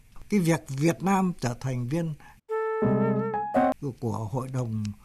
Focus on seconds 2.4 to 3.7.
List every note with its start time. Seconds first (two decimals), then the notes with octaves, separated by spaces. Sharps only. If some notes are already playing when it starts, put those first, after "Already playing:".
2.49 A4
2.82 C3 G3 G#3
3.34 G#5
3.54 C4 C#5 D#5 F#5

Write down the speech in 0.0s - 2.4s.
Cái việc Việt Nam trở thành viên